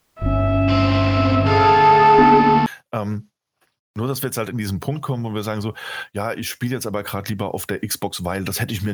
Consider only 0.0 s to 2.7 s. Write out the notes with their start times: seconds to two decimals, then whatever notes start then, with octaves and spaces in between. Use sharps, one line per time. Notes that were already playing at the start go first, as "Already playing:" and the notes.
0.21 G1 C#4 E5
0.68 D2 C4
1.46 D2 G#4 A4 F5
2.18 A#3 B3 D4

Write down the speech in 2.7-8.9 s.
Ähm, nur, dass wir jetzt halt in diesen Punkt kommen, wo wir sagen so, ja, ich spiele jetzt aber gerade lieber auf der Xbox, weil das hätte ich mir